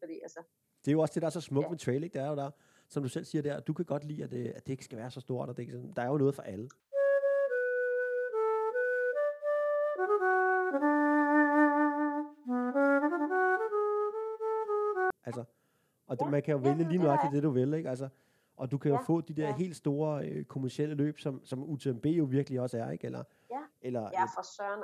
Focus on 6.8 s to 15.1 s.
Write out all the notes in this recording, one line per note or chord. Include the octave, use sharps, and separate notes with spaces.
C#5
C#5
B4
A4
B4
D5
D5
F#4
G#4
F#4
C#4
D4
B3
C#4
D4
F4
D4
F#4
A4
G#4
A4
A4
G#4
F#4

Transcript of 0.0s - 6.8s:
Fordi, altså, det er jo også det, der er så smukt ja. med trail, ikke? Det er jo der, som du selv siger der, du kan godt lide, at det, at det ikke skal være så stort, og det ikke sådan, der er jo noget for alle.